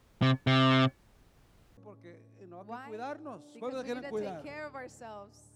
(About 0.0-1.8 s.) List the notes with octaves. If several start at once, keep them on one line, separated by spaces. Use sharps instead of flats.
C3
C3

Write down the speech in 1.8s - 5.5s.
Porque eh, no hay que Why? cuidarnos. Because ¿Cuántos we need quieren to take cuidar? care of ourselves.